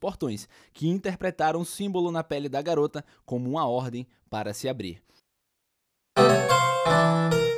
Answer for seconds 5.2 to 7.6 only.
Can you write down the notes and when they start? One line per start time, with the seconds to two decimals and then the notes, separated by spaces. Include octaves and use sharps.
6.17 G3 A3 B3
6.29 C#5
6.49 C5 F5 C#6
6.86 E3 D4
7.31 A#4